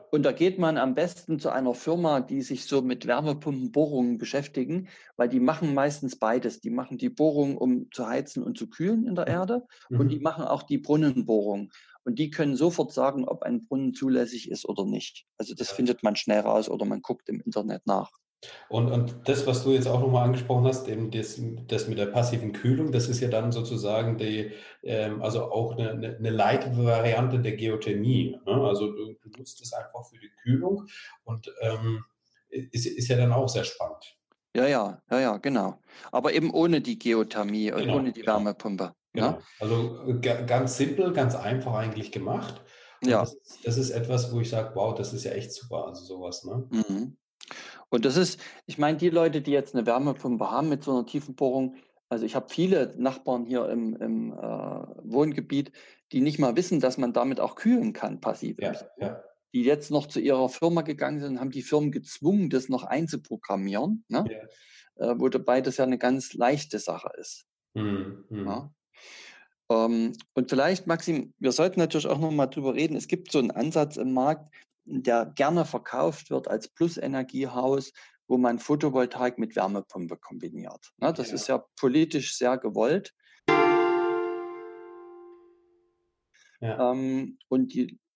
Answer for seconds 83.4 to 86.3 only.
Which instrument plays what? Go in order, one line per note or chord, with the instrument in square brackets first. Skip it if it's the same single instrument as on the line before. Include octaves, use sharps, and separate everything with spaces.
[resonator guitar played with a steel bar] F4 G4 A4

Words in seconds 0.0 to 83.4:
Und da geht man am besten zu einer Firma, die sich so mit Wärmepumpenbohrungen beschäftigen, weil die machen meistens beides. Die machen die Bohrung, um zu heizen und zu kühlen in der Erde mhm. und die machen auch die Brunnenbohrung. Und die können sofort sagen, ob ein Brunnen zulässig ist oder nicht. Also das ja. findet man schnell raus oder man guckt im Internet nach. Und, und das, was du jetzt auch nochmal angesprochen hast, eben das, das mit der passiven Kühlung, das ist ja dann sozusagen die, ähm, also auch eine, eine Leitvariante der Geothermie. Ne? Also du, du nutzt es einfach für die Kühlung und ähm, ist, ist ja dann auch sehr spannend. Ja, ja, ja, ja, genau. Aber eben ohne die Geothermie und genau, ohne die genau. Wärmepumpe. Ne? Genau. Ja? Also ganz simpel, ganz einfach eigentlich gemacht. Und ja. Das ist, das ist, etwas, wo ich sage, wow, das ist ja echt super, also sowas. Ne? Mhm. Und das ist, ich meine, die Leute, die jetzt eine Wärmepumpe haben mit so einer tiefen Bohrung, also ich habe viele Nachbarn hier im, im äh, Wohngebiet, die nicht mal wissen, dass man damit auch kühlen kann, passiv. Ja, ja. Die jetzt noch zu ihrer Firma gegangen sind, haben die Firmen gezwungen, das noch einzuprogrammieren, ne? Ja. Äh, wo dabei das ja eine ganz leichte Sache ist. Mhm, mhm. ja. ähm, und vielleicht, Maxim, wir sollten natürlich auch noch mal drüber reden. Es gibt so einen Ansatz im Markt, der gerne verkauft wird als Plusenergiehaus, wo man Photovoltaik mit Wärmepumpe kombiniert. Ne, das ja. ist ja politisch sehr gewollt.